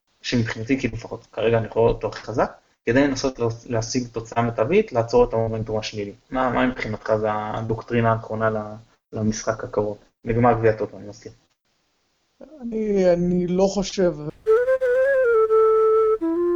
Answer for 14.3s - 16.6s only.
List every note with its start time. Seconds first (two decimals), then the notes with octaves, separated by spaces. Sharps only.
14.47 A4
14.57 B4
14.66 C5
14.81 C5
14.86 B4
14.95 C5
15.05 C#5
15.14 C5
15.24 A#4
15.34 A4
15.48 A4
16.21 E4
16.36 F4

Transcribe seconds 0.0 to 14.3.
שמבחינתי כאילו לפחות כרגע אני יכול אותו הכי חזק, כדי לנסות להשיג תוצאה מיטבית, לעצור את המומנטום השלילי. מה, מה מבחינתך זה הדוקטרינה הנכונה למשחק הקרוב? לגמר גביע טוטו, אני מזכיר. אני, אני לא חושב